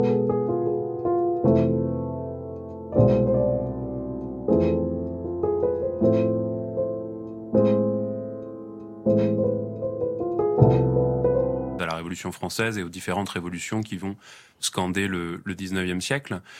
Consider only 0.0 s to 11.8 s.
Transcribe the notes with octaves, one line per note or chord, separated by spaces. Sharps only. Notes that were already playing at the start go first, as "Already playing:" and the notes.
Already playing: B2 G#3 B3 A4
G#4
G#4
F4
G#4
F4
F2 C3 E3 A3 C4 B4
D5
C2 B2 G#3 C4 C5
C5
D5
F2 E3 A3 C4 G#4
F4
G#4
B4
C5
A2 F3 A3 C4
C5
A2 G#3 C4
A2 E3 G#3 C4 C5
C5
B4
C5
B4
F4
G#4
C2 C3 F3 B3 A4
B4
B4
C5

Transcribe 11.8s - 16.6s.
à la Révolution française et aux différentes révolutions qui vont scander le, le 19e siècle.